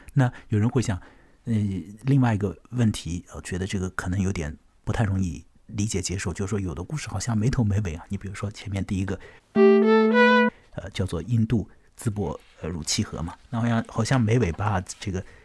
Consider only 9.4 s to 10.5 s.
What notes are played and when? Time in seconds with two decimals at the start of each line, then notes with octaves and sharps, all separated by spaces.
9.56 A3 G4
9.85 A4
10.14 B4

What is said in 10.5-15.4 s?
呃，叫做印度淄博呃乳契河嘛，那好像好像没尾巴，这个